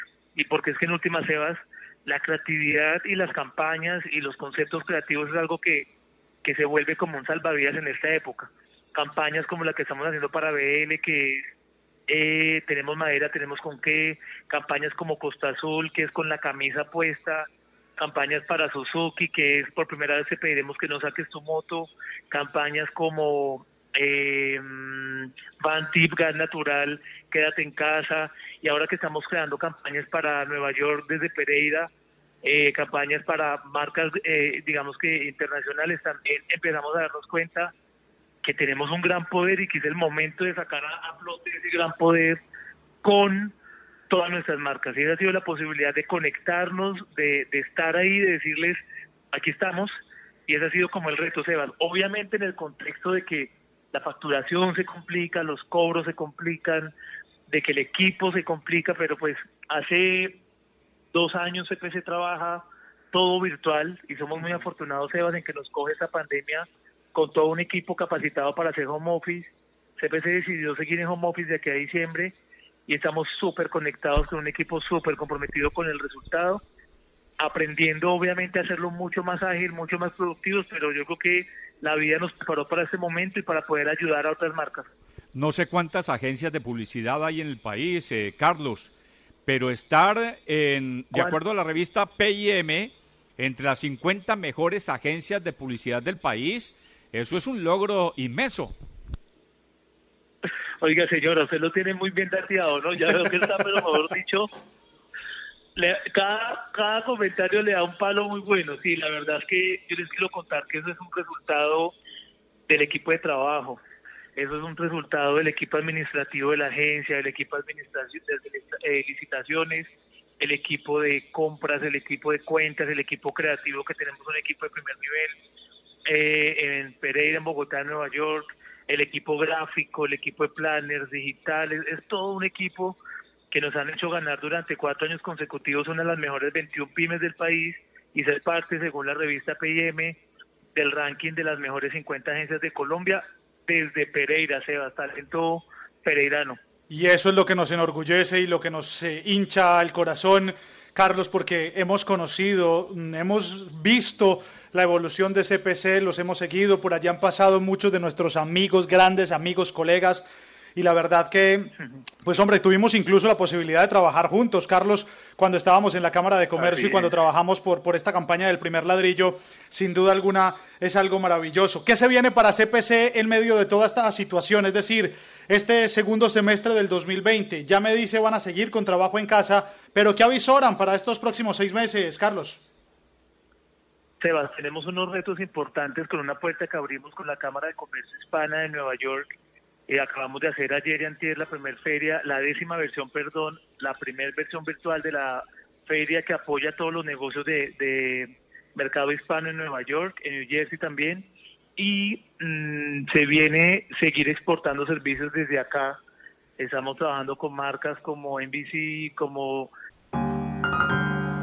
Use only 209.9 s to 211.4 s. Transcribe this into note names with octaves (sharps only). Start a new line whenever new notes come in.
D#2 D3 G3 G#5
F6
D#6
F6
D3 G3 G6